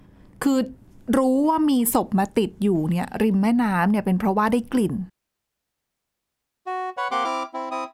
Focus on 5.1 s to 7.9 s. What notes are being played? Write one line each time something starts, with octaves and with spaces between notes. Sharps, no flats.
F#4
B4 C#5 F#5
A#3 C4 G4 F#5 C6 D6
C4 E4 D6 F6
C4 E4
C4 E4 D#6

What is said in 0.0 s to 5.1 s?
คือรู้ว่ามีศพมาติดอยู่เนี่ย ริมแม่น้ำเนี่ยเป็นเพราะว่าได้กลิ่น